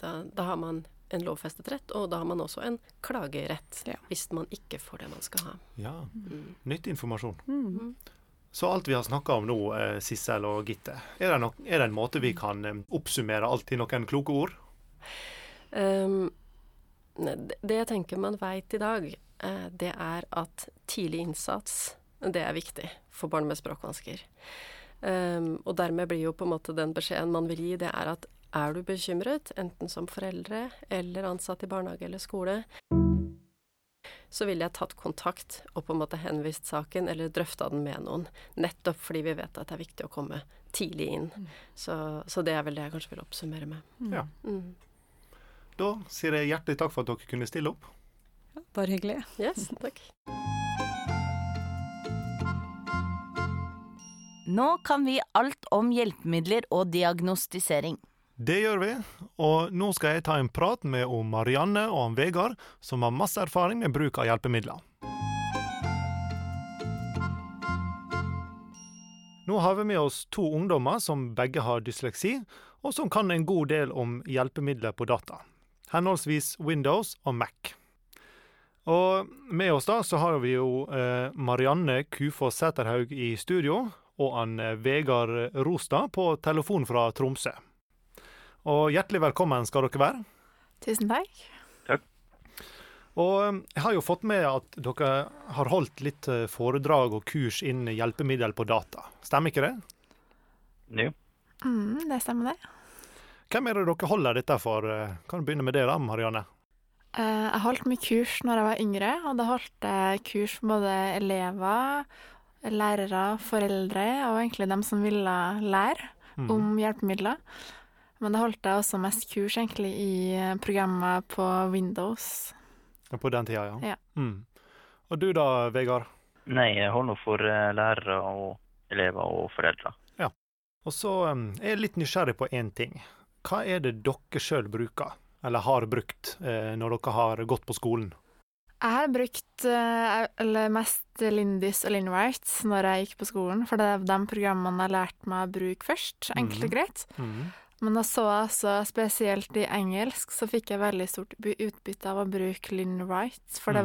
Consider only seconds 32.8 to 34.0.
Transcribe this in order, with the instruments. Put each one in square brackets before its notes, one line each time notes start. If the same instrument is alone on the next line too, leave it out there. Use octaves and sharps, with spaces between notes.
[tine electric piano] D#2 C#3 F#3 E4